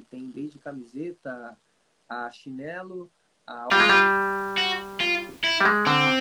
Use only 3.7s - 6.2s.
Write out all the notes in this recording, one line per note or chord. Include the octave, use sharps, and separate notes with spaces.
G3 F4
G#3
G3
F#4
F4
E4
G3
G#3
D3 C4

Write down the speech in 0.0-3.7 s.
tem desde camiseta, a chinelo, a